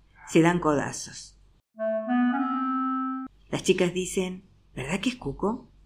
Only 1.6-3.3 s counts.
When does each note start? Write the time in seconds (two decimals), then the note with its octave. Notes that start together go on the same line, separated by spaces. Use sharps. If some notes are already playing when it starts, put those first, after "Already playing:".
1.77 A3
2.07 B3
2.32 C#4
2.37 C4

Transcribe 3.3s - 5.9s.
Las chicas dicen, ¿verdad que es cuco?